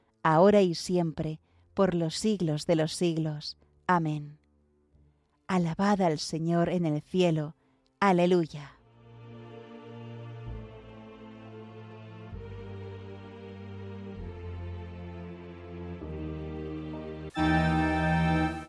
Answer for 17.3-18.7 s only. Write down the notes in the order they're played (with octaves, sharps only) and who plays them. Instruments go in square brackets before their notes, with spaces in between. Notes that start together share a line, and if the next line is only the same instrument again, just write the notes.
[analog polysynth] D#2 E3 D#4 G5 E6 A6